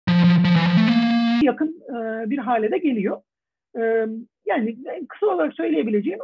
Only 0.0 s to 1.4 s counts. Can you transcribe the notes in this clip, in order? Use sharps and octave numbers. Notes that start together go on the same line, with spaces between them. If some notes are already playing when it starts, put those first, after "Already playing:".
F3
F3
F3
E3
F3
A3
A#3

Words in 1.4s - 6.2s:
yakın e, bir hale de geliyor. E, yani kısa olarak söyleyebileceğim